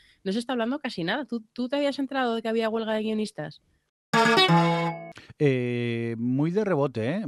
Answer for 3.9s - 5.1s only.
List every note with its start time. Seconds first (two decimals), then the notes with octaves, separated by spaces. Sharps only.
4.13 A3
4.25 A3
4.37 F#4
4.48 E3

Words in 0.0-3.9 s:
no se está hablando casi nada. ¿Tú, tú te habías enterado de que había huelga de guionistas?